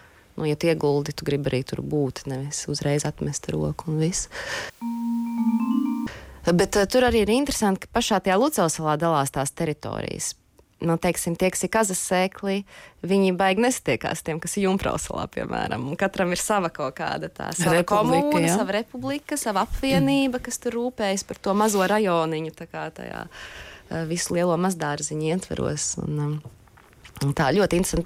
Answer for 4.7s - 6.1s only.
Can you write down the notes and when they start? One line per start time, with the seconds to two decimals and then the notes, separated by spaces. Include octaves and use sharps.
4.81 A#3
5.26 A#3
5.38 A3
5.49 A#3
5.60 C4
5.71 D4
5.85 A#3